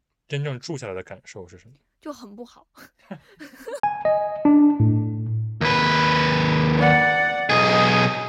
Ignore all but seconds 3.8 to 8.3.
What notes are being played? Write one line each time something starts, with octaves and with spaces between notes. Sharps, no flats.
G#5
D#5
D4
A2
D#2 B4
D5 F#5
B1 G#4 D#5